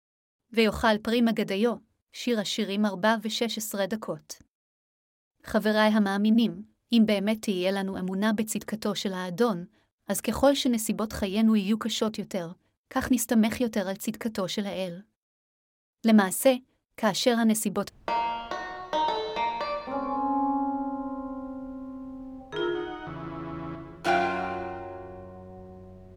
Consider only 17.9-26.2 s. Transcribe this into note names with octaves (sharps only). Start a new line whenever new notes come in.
A#3
F#4
D#4
A4
A#3
D5
C4 C#4
D#3 E4 F4 G#4 A#4
D#4 F#5
E2 C#3 E3
F#2 F#3 F4 F5 G5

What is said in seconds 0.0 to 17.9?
ויאכל פרי מגדיו, שיר השירים ארבע ושש עשרה דקות. חבריי המאמינים, אם באמת תהיה לנו אמונה בצדקתו של האדון, אז ככל שנסיבות חיינו יהיו קשות יותר, כך נסתמך יותר על צדקתו של האל. למעשה, כאשר הנסיבות